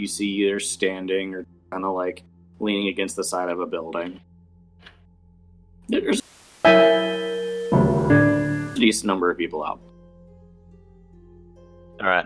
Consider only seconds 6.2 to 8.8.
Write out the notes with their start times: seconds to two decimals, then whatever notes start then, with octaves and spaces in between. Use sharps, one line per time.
6.65 F#3 E4 A#4 E5 G#5 G6 A6 G7
7.72 D#1 D2 C#3 F#3 A3 B5
8.10 A2 D3 D4 G#6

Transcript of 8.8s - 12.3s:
a decent number of people out. All right,